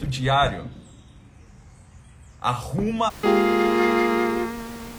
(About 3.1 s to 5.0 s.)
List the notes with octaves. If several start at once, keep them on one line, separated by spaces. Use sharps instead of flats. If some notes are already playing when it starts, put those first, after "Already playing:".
G#3 A#3 F4 G4 G#4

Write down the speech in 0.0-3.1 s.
diário. Arruma